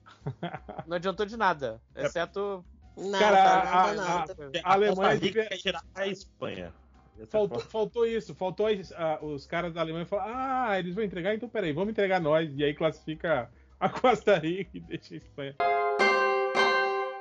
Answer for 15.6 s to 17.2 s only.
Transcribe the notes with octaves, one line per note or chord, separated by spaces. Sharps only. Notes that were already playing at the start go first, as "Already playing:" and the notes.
Already playing: G#4 C5 F5 C6
G4 C5 G5 C6
G4 C5 G5 C6